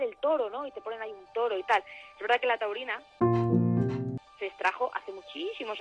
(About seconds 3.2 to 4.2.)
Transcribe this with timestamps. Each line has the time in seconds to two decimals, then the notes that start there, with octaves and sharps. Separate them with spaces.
3.21 A#2 F4
3.50 F3 A#3
3.77 C3 G4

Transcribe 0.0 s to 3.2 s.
del toro, ¿no? Y te ponen ahí un toro y tal. Es verdad que la taurina